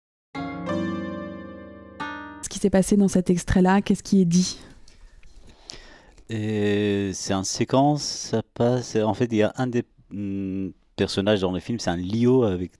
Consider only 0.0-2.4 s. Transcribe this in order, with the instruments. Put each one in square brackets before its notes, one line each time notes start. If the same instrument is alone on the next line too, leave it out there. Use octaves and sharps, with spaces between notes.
[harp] G#1 D#2 F3 [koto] C#4 [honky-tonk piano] F5 C7
[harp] G2 [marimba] G3 B3 E4 [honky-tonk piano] C5 D5
[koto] D4 D#4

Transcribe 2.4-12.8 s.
ce qui s'est passé dans cet extrait-là? Qu'est-ce qui est dit? C'est en séquence, ça passe. En fait, il y a un des hmm, personnages dans le film, c'est un lieu avec